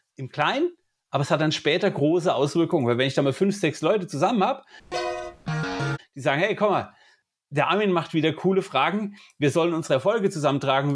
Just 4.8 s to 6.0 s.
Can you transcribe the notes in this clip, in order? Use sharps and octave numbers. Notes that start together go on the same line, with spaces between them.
F4 B4 D#5
D#3 A#3
C#4 A#4
G#2 C#3 A#4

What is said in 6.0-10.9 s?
die sagen, hey, komm mal, der Armin macht wieder coole Fragen. Wir sollen unsere Erfolge zusammentragen.